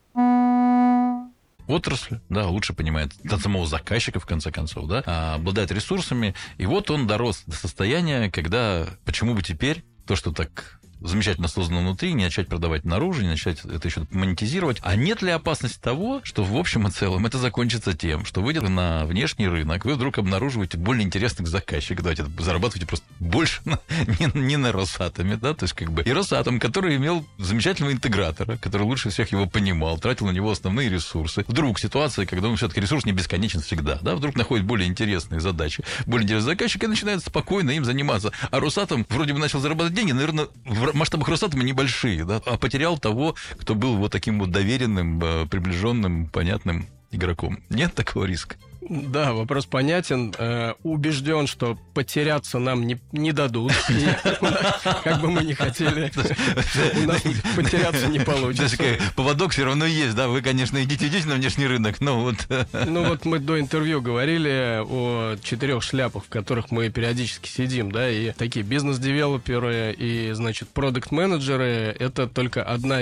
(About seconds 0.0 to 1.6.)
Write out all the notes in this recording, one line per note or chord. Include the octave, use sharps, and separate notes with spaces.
B3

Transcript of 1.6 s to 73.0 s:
отрасль, да, лучше понимает самого заказчика, заказчика, в конце концов, да, а обладает ресурсами. И вот он дорос до состояния, когда почему бы теперь то, что так замечательно создано внутри, не начать продавать наружу, не начать это еще монетизировать. А нет ли опасности того, что в общем и целом это закончится тем, что выйдя на внешний рынок, вы вдруг обнаруживаете более интересных заказчиков, давайте зарабатываете просто больше на, не, не на Росатоме, да, то есть как бы и Росатом, который имел замечательного интегратора, который лучше всех его понимал, тратил на него основные ресурсы. Вдруг ситуация, когда он все-таки ресурс не бесконечен всегда, да, вдруг находит более интересные задачи, более интересные заказчики и начинает спокойно им заниматься. А Росатом вроде бы начал зарабатывать деньги, наверное, в масштабах Росатома небольшие, да, а потерял того, кто был вот таким вот доверенным, э, приближенным, понятным игроком. Нет такого риска? Да, вопрос понятен. Э, убежден, что потеряться нам не, не дадут. Как бы мы ни хотели, у нас потеряться не получится. Поводок все равно есть, да? Вы, конечно, идите, идите на внешний рынок, но вот... Ну вот мы до интервью говорили о четырех шляпах, в которых мы периодически сидим, да, и такие бизнес-девелоперы и, значит, продукт-менеджеры– это только одна